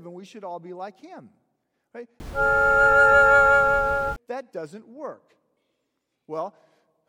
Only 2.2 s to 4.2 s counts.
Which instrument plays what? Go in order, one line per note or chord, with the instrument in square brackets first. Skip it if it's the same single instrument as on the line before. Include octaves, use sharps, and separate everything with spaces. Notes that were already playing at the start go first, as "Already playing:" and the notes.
[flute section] A4 C#5 G#5 F6